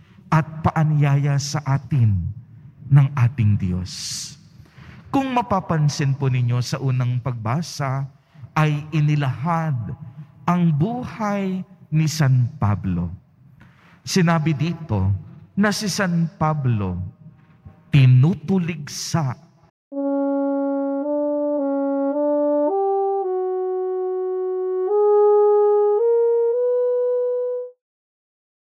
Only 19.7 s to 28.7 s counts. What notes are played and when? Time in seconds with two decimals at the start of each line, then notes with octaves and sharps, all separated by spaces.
19.93 C#4
21.03 D4
21.59 C#4
22.13 D4
22.69 G4
23.23 F#4
24.89 G#4
25.99 A#4
26.54 B4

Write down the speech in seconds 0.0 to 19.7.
at paanyaya sa atin ng ating Diyos. Kung mapapansin po ninyo sa unang pagbasa, ay inilahad ang buhay ni San Pablo. Sinabi dito na si San Pablo tinutuligsa